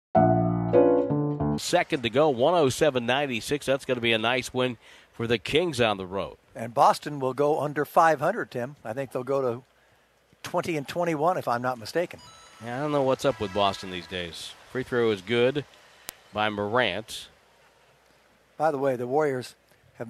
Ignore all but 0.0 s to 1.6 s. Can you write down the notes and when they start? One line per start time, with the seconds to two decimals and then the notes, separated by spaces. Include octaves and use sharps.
0.15 A#1 F3 E5 F#5
0.73 C#4 D4 F4 B4 C#5
1.10 D3
1.40 D2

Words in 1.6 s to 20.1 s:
second to go. 107 96. That's going to be a nice win for the Kings on the road. And Boston will go under 500, Tim. I think they'll go to 20 and 21, if I'm not mistaken. Yeah, I don't know what's up with Boston these days. Free throw is good by Morant. By the way, the Warriors have